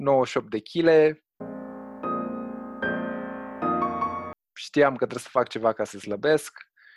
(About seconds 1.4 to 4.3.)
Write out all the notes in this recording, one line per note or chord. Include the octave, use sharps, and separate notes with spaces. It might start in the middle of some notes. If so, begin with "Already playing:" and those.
Already playing: A#1 A#2 G#3 C4
A#1 A#2 G#3 C4 D#6
A#1 A#2 G#3 C4 G6
F2 D#3 A#3 F4 D#6
C#6
C#6